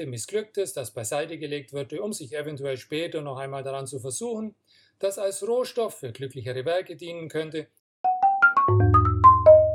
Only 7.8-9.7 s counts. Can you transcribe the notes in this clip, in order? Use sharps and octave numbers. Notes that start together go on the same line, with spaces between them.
F#5
G5
F6
C#6
G#2
E2
D#6
E6
C6
D#5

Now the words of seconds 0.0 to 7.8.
Missglücktes, das beiseite gelegt wurde, um sich eventuell später noch einmal daran zu versuchen, das als Rohstoff für glücklichere Werke dienen könnte